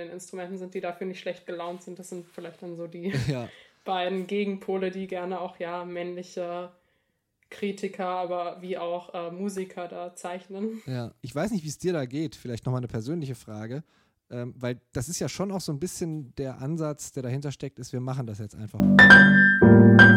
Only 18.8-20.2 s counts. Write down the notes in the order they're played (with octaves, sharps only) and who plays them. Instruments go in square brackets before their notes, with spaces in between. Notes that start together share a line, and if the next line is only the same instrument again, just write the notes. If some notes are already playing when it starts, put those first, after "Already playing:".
Already playing: [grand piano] G1 G2
[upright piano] A6
G6
[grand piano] A2 G3 A#3 F4
[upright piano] G6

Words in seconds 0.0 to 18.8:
den Instrumenten sind, die dafür nicht schlecht gelaunt sind. Das sind vielleicht dann so die. Ja beiden Gegenpole, die gerne auch ja männliche Kritiker, aber wie auch äh, Musiker da zeichnen. Ja, ich weiß nicht, wie es dir da geht. Vielleicht nochmal eine persönliche Frage. Ähm, weil das ist ja schon auch so ein bisschen der Ansatz, der dahinter steckt, ist, wir machen das jetzt einfach